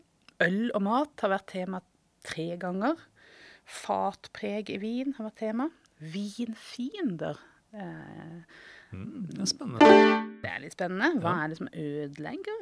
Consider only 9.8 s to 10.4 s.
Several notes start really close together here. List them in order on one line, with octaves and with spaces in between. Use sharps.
D4 A3 G4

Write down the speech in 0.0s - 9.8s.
Øl og mat har vært tema tre ganger. Fatpreg i vin har vært tema. Vinfiender. Eh, Mm, det er spennende.